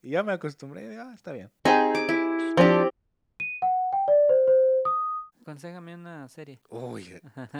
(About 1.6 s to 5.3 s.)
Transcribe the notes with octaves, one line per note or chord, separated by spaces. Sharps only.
C4 D#4 G4 G#4 G#5
D6
E4
F3 C4 D4 G4
D#7
F#5
G5
D5
C5
C5
D#6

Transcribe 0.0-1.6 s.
Y ya me acostumbré y digo, ah, está bien.